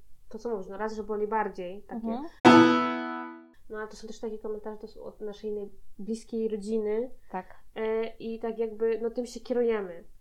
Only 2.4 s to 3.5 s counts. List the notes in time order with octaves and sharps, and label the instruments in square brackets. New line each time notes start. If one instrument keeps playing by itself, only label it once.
[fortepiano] B3 E4 A5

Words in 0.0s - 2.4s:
to, co mówisz, no raz, że boli bardziej, takie, Mhm.